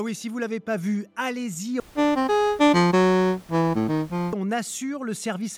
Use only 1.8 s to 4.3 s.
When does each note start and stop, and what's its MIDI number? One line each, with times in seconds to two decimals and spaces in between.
1.97 2.15 62
2.16 2.26 60
2.29 2.53 68
2.60 2.68 62
2.74 2.88 53
2.93 3.33 54
3.51 3.71 52
3.75 3.85 45
3.88 4.02 51
4.11 4.30 53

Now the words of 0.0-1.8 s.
oui, si vous l'avez pas vu, allez-y,